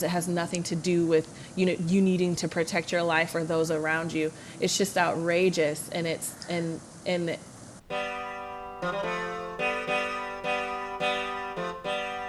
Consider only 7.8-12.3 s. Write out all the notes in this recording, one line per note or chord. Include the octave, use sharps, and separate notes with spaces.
G3 B3
F3
G3
F3 A3
G3 B3
G3 B3
G3 B3
G3 B3
F3 A3
G3 B3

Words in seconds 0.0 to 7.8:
It has nothing to do with you know you needing to protect your life or those around you. It's just outrageous, and it's and and